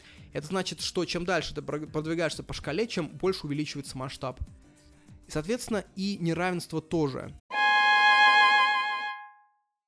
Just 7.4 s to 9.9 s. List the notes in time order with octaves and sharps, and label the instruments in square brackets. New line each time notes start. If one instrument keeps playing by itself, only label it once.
[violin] G#5 C6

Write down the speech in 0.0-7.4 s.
Это значит, что чем дальше ты продвигаешься по шкале, чем больше увеличивается масштаб. И, соответственно, и неравенство тоже.